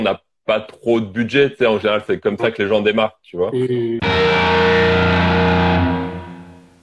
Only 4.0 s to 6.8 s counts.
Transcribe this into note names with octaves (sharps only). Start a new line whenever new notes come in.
F2 A#4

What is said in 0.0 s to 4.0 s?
n'a pas trop de budget, tu sais, en général, c'est comme ça que les gens démarrent, tu vois. Mmh.